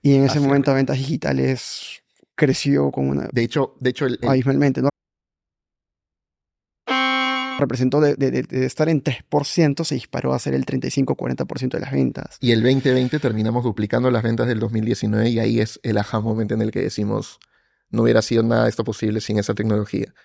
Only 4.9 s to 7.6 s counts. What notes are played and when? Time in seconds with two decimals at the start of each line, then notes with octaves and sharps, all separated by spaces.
6.88 C4 C#6